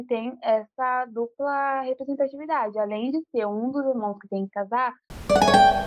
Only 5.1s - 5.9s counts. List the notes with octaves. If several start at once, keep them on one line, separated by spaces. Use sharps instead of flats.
D5
F#5
G#5
C#5
G5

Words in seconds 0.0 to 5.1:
tem essa dupla representatividade. Além de ser um dos irmãos que tem que casar,